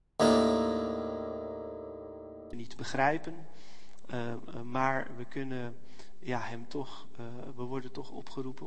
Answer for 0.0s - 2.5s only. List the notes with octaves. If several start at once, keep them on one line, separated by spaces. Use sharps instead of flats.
D#2 A2 A#3 D4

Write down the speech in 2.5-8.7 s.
niet begrijpen, ehm, maar we kunnen ja, hem toch, uh, we worden toch opgeroepen